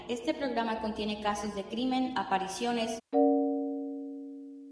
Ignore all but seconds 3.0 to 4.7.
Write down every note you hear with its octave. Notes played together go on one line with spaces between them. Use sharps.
C#4 A#4 D5 F#5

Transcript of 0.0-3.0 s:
Este programa contiene casos de crimen, apariciones,